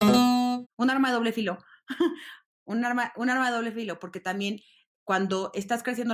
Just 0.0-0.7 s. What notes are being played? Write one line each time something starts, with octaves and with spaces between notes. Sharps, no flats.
G#3
B2
B3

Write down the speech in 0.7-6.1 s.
Un arma de doble filo. un, arma, un arma de doble filo, porque también cuando estás creciendo